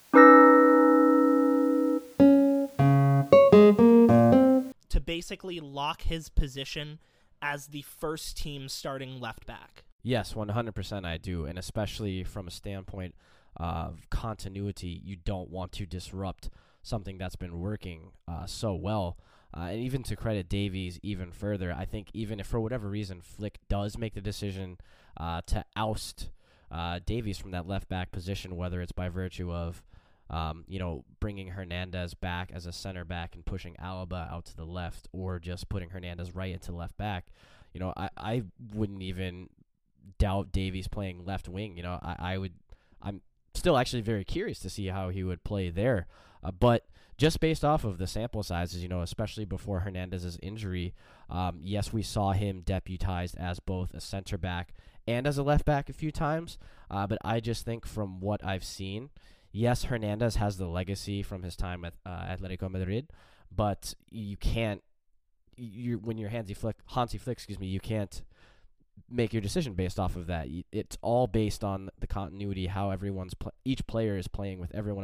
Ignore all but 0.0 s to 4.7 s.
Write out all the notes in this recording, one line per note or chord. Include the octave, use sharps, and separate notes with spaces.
C#4 D#4 B4 E6 A#6
C#4
C#3
C#5
G#3
A#3
A#2
C4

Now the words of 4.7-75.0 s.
to basically lock his position as the first team starting left back? Yes, 100% I do. And especially from a standpoint of continuity. You don't want to disrupt something that's been working uh, so well. Uh, and even to credit Davies even further, I think even if for whatever reason Flick does make the decision uh, to oust uh, Davies from that left back position, whether it's by virtue of um, you know, bringing Hernandez back as a center back and pushing Alaba out to the left, or just putting Hernandez right into left back. You know, I, I wouldn't even doubt Davies playing left wing. You know, I, I would I'm still actually very curious to see how he would play there. Uh, but just based off of the sample sizes, you know, especially before Hernandez's injury, um, yes, we saw him deputized as both a center back and as a left back a few times. Uh, but I just think from what I've seen, yes, Hernandez has the legacy from his time at uh, Atletico Madrid, but you can't. You when you're Hansi Flick, Hansi Flick, excuse me, you can't make your decision based off of that. It's all based on the continuity, how everyone's pl- each player is playing with everyone